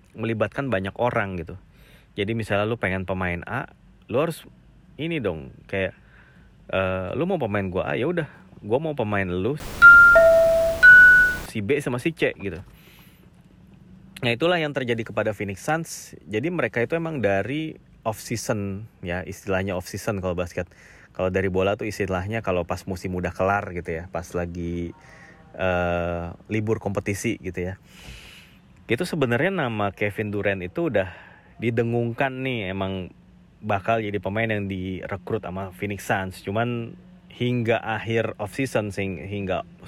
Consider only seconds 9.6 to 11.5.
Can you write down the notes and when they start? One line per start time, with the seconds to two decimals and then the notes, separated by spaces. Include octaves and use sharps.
9.82 F6
10.15 E5
10.83 F#6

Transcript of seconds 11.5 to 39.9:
si B sama si C gitu. Nah itulah yang terjadi kepada Phoenix Suns. Jadi mereka itu emang dari off season ya istilahnya off season kalau basket kalau dari bola tuh istilahnya kalau pas musim udah kelar gitu ya pas lagi uh, libur kompetisi gitu ya itu sebenarnya nama Kevin Durant itu udah didengungkan nih emang bakal jadi pemain yang direkrut sama Phoenix Suns. Cuman hingga akhir off season hingga